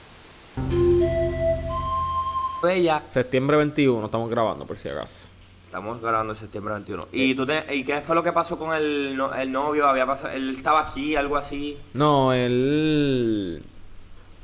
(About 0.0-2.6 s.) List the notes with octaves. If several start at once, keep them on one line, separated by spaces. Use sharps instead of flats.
E1 B1 C3
F4
E5
C6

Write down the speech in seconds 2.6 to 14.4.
de ella. Septiembre 21, estamos grabando por si acaso. Estamos grabando en septiembre 21. ¿Y, tú te- ¿Y qué fue lo que pasó con el, no- el novio? Había pasado, él estaba aquí, algo así. No, él.